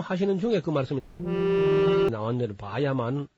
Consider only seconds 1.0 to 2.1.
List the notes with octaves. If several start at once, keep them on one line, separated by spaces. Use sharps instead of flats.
F3 G3
F3
D#3
F3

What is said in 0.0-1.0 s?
하시는 중에 그 말씀이